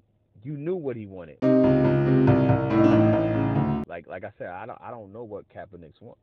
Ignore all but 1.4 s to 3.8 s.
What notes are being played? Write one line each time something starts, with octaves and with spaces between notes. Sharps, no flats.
C3 D#4
C#2
C#2
C3
C2
C2
A2 E4
D#4
D4
A1 D#4
A1
C#3
D2